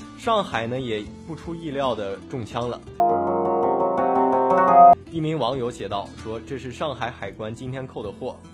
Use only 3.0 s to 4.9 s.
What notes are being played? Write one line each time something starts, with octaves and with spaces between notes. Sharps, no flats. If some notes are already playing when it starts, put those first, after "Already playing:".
Already playing: D#3 G#3 D#4 F4
F#2
F#3
F#3
C3
F#3
C3 F#4
C3
C3
F#3
F#4
F3 G#4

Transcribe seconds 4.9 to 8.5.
一名网友写道：“说这是上海海关今天扣的货。